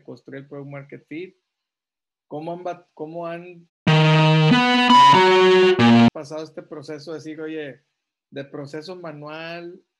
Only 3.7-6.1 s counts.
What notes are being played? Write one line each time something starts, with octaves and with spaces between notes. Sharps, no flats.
D#3
B3
C#3 B5
F#4 A#5
A#2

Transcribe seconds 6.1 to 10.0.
pasado este proceso de decir, oye, de proceso manual